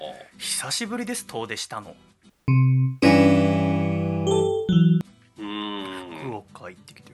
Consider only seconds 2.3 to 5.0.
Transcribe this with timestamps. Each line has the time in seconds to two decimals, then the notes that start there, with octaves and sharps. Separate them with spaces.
2.48 C3
3.03 G2 E3 C#4 D4
4.27 G4 A4
4.69 E3 F#3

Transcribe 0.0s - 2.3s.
久しぶりです遠出したの。